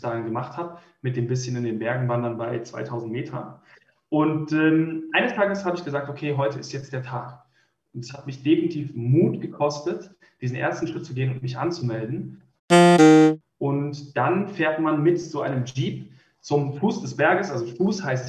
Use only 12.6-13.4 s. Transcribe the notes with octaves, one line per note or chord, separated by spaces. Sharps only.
F3
D#3